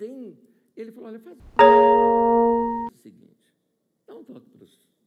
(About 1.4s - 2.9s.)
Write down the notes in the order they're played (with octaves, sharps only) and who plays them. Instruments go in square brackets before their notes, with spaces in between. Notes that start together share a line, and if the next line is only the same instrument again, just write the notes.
[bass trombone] A#3 [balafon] G#4 C#5 [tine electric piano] A#5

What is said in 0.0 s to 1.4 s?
hein? Ele falou: olha, faz